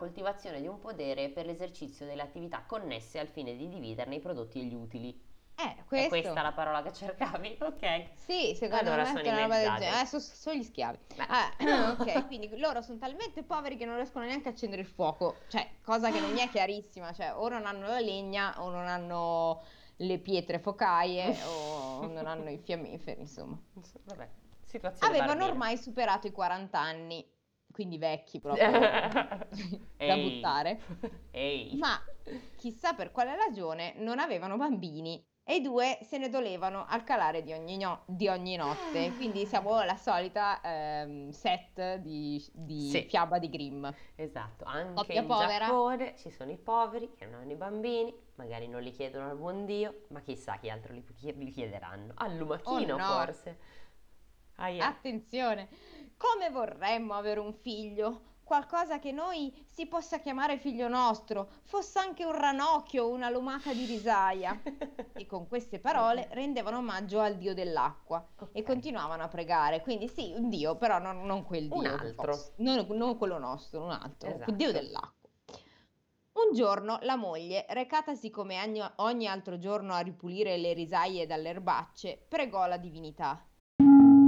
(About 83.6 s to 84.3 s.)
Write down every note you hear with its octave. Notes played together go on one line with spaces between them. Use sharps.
C#4
A#3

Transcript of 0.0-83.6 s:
coltivazione di un podere e per l'esercizio delle attività connesse al fine di dividerne i prodotti e gli utili. Eh, È questo. questa la parola che cercavi? Ok. Sì, secondo Allora me sono è una roba del genere. Eh, so- sono gli schiavi. Ah, ok, quindi loro sono talmente poveri che non riescono neanche a accendere il fuoco. Cioè, cosa che non mi è chiarissima. Cioè, o non hanno la legna, o non hanno le pietre focaie, o non hanno i fiammiferi, insomma. Vabbè, situazione Avevano barbiere. ormai superato i 40 anni, quindi vecchi proprio, da buttare. Ehi. Ma chissà per quale ragione non avevano bambini e i due se ne dolevano al calare di ogni, no- di ogni notte. Quindi siamo la solita ehm, set di, di Sì. fiaba di Grimm. Esatto, anche Coppia in povera. Giappone ci sono i poveri che non hanno i bambini, magari non li chiedono al buon Dio, ma chissà chi altro li, li chiederanno. Al lumachino Oh no. forse. Aia. Attenzione, come vorremmo avere un figlio, qualcosa che noi si possa chiamare figlio nostro, fosse anche un ranocchio o una lumaca di risaia. E con queste parole rendevano omaggio al dio dell'acqua e Ok. continuavano a pregare. Quindi sì, un dio, però non, non quel dio. Un altro. Non, non quello nostro, un altro, Esatto. il dio dell'acqua. Un giorno la moglie, recatasi come ogni, ogni altro giorno a ripulire le risaie dalle erbacce, pregò la divinità.